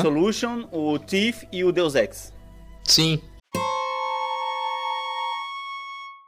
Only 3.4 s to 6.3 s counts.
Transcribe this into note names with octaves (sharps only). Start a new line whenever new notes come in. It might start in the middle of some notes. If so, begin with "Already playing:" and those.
C5 A5 A#5 C#6